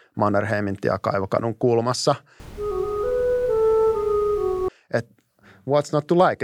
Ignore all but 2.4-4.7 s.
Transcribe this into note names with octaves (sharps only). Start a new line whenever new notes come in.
G#4
F#4
G#4
B4
A4
G#4
F#4